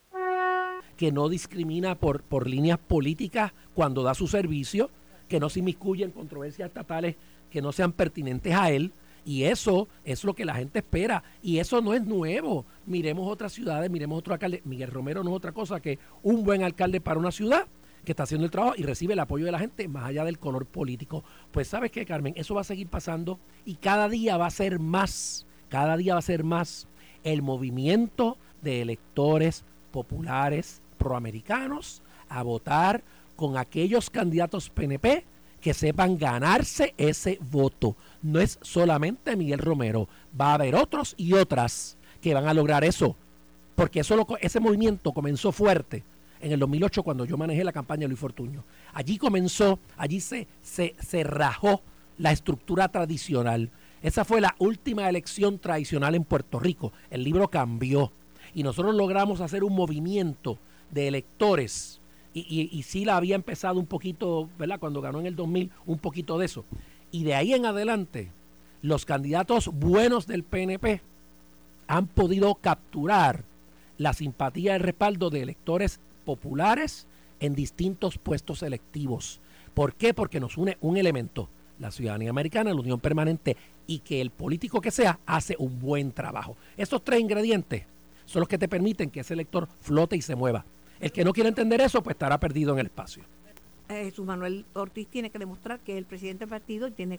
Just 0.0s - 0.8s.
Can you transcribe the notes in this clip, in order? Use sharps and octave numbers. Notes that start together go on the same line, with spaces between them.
F#4